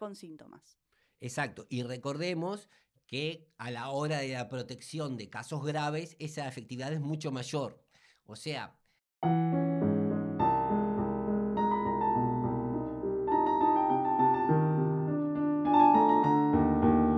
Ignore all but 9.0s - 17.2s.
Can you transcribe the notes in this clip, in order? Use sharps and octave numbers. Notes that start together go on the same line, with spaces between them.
E3 F#5
C#4
G#2
G#3
C2 A5
G#3
C2
G#3
G#3 A#5
B5
C2 A#5
A5
B2
C2
D#4
G3
A5
D#4 A#5
A#5
D#4 A5
G5
C3 G5
A5
C3 A5
A5
D#3
C3
D4
D4
D4 G#5
A5
G#5
A3 A#5
A#5
D3 A#5
D#2
D#2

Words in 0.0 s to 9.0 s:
con síntomas. Exacto, y recordemos que a la hora de la protección de casos graves, esa efectividad es mucho mayor. O sea,